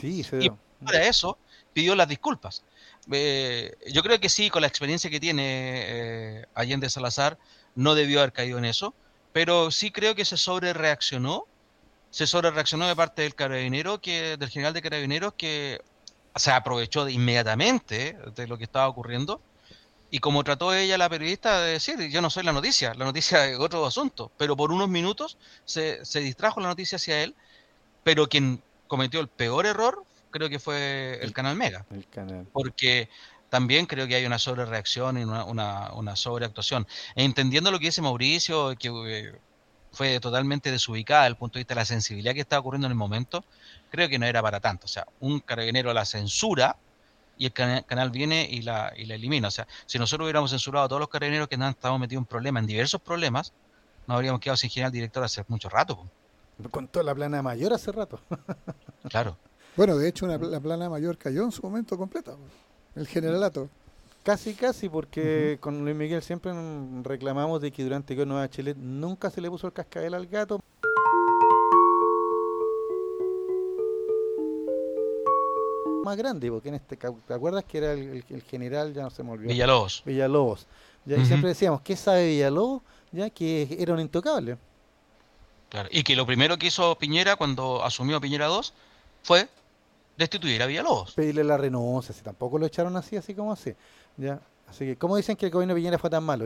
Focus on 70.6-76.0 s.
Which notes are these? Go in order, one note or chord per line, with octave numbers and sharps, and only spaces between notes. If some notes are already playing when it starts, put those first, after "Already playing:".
A4 F6
C6
A#5
F4
A#5
A4 A#5
C6
F4 C#6
A4
A4
A4
F#4
F#4
F#4
A4
A4
D#4
C5
A4
C5 C#6
A4
D#4